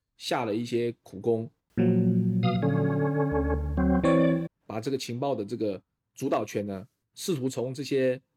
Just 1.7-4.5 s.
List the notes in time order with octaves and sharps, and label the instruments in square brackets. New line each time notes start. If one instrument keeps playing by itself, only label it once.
[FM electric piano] A#2 F3 F#3
[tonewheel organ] B2 F5 D#6
D3 C#4
[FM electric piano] D2
[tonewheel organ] F#3 C4
[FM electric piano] E3 C4 C#5 [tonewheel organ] D5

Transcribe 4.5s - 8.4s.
把这个情报的这个主导权呢，试图从这些